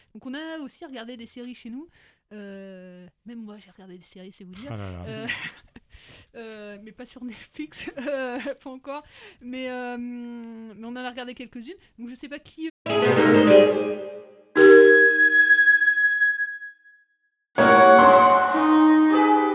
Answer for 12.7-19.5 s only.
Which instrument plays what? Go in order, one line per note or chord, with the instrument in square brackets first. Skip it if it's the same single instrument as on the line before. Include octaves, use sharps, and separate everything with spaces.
[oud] E4 G#4
C3 B3
G#2 A3 A#3
G#3 C5
G3 G#4
[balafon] D#4 G4 A#4 [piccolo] G#6
[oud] A#3 E4 G4 [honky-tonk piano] C#5 [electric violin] F#5
[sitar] G2 [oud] C#5 [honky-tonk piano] C6
[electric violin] D#4
[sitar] G4 G#4 B4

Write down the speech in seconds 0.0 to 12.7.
Donc on a aussi regardé des séries chez nous. Euh, même moi j'ai regardé des séries, c'est vous dire. Ah là là. Euh, euh, mais pas sur Netflix, euh, pas encore. Mais, euh, mais on en a regardé quelques-unes. Donc je sais pas qui.